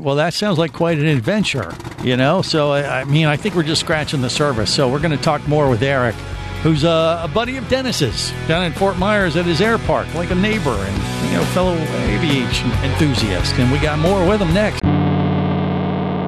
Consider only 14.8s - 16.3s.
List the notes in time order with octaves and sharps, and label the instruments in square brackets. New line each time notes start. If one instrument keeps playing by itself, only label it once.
[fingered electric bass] F#2 D3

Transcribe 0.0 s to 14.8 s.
Well, that sounds like quite an adventure, you know? So, I, I mean, I think we're just scratching the surface. So, we're going to talk more with Eric, who's a, a buddy of Dennis's down in Fort Myers at his air park, like a neighbor and, you know, fellow aviation enthusiast. And we got more with him next.